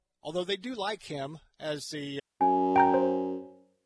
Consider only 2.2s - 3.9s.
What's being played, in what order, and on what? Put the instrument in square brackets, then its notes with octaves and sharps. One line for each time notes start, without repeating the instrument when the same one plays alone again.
[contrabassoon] F#2 [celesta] G#5
[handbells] G5 A#5 G6
C5